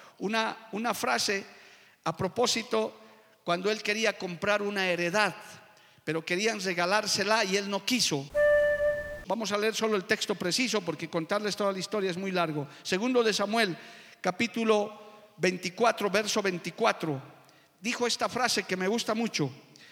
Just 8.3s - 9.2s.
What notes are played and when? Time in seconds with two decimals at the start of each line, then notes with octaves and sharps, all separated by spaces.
8.35 D5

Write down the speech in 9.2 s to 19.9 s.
Vamos a leer solo el texto preciso porque contarles toda la historia es muy largo. Segundo de Samuel, capítulo 24, verso 24, dijo esta frase que me gusta mucho.